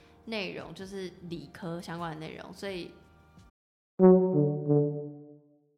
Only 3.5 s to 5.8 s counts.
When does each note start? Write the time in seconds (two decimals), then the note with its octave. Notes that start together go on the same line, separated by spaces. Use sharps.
4.00 F#3
4.34 D3
4.68 D3